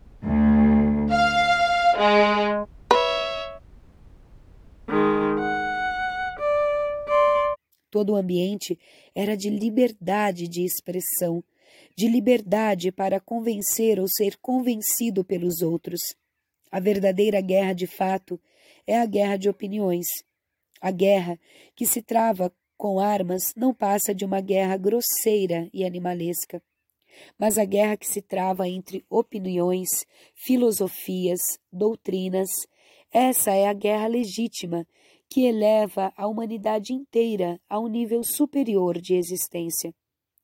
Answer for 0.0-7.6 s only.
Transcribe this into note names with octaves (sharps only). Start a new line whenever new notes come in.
D2
F5
G#3
B4 C#5 E5
D#3 G#3
F#5
D5
D5 C6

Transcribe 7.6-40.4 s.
Todo o ambiente era de liberdade de expressão, de liberdade para convencer ou ser convencido pelos outros. A verdadeira guerra, de fato, é a guerra de opiniões. A guerra que se trava com armas não passa de uma guerra grosseira e animalesca. Mas a guerra que se trava entre opiniões, filosofias, doutrinas, essa é a guerra legítima que eleva a humanidade inteira a um nível superior de existência.